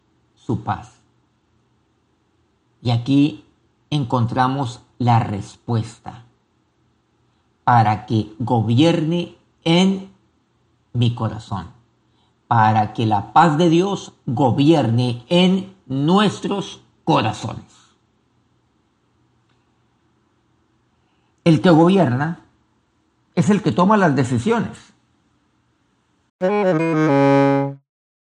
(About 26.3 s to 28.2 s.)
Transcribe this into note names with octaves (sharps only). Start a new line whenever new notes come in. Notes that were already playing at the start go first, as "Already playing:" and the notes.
F#3
G#3
F#3
D#3
E3
D#3
C#3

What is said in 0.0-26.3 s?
su paz? Y aquí encontramos la respuesta. Para que gobierne en mi corazón. Para que la paz de Dios gobierne en nuestros corazones. El que gobierna es el que toma las decisiones.